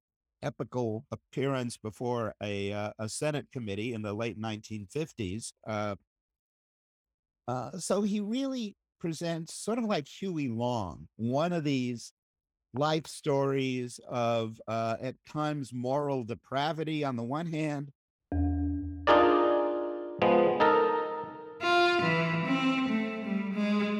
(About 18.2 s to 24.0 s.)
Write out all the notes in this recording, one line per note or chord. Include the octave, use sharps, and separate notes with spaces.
E2
D4 D#4 F4 G#4 A#4 D5
F3 G#3 B3
D#4 A4 A#4
F4
E3
C4
A3
G3
G#3